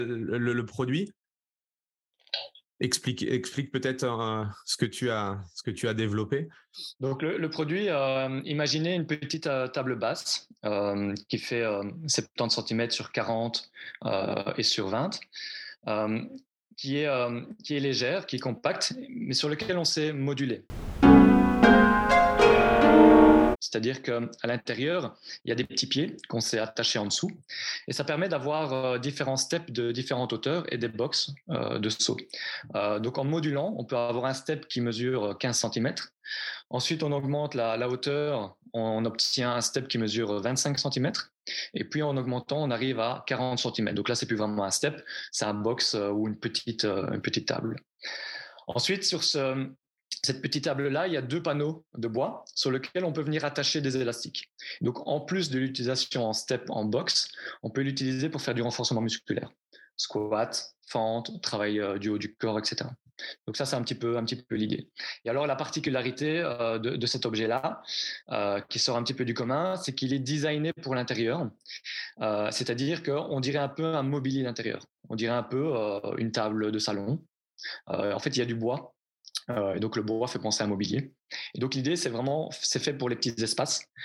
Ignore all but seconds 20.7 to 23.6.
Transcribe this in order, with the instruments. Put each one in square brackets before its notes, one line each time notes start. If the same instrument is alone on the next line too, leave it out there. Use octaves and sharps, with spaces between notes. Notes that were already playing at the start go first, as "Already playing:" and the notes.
[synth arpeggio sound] C2 F3 C#4 [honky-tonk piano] A3 B3 F#4
[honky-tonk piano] G#3 C4 G6 [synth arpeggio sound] A#3 A#4
[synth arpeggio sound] C5 C#5 F5
[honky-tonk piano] F1 D#7 [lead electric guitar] A#3 F#4 [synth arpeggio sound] G#4 A#4
[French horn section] A3 D#4 [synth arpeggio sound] D4 [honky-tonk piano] F6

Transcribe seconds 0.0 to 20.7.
le, le, produit? Explique, explique peut-être euh, ce que tu as, ce que tu as développé. Donc le, produit, euh, imaginez une petite euh, table basse qui fait 70 cm sur 40 et sur 20 qui est, euh, qui est légère, qui est compacte, mais sur lequel on s'est modulé.